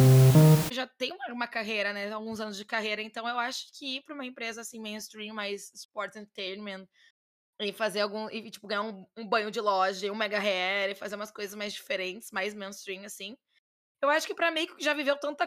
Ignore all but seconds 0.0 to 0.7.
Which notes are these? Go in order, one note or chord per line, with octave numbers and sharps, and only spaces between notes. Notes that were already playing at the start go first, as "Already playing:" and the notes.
Already playing: C3
D#3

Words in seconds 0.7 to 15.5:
já tenho uma, uma, carreira, né? Alguns anos de carreira, então eu acho que ir pra uma empresa assim, mainstream, mais sports entertainment, e fazer algum. E, tipo, ganhar um, um banho de loja, um mega hair, e fazer umas coisas mais diferentes, mais mainstream, assim. Eu acho que pra Meiko que já viveu tanta